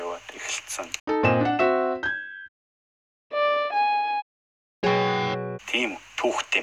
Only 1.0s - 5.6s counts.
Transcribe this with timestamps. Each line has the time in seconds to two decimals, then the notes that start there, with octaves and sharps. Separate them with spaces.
1.07 D#4 A4
1.23 A#2 C4 D#5 G#5 E7
1.41 D4 F#5
1.59 C4 F#4 E5 E7
2.03 G6 G#6
3.34 D5
3.73 G#5
4.84 B2 F#3 G#4 C#5 G5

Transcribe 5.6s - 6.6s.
тийм түүхтэй